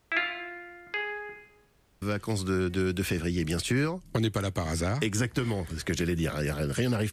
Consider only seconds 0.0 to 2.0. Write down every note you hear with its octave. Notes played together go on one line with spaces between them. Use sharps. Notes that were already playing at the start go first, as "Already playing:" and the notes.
E4
F4
G#4